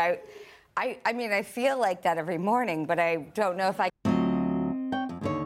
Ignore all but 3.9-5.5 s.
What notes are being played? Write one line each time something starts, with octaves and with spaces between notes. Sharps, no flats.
D2 F#3 C4 F4 D#5
C#5 G5
F2
D#2 D3 C#5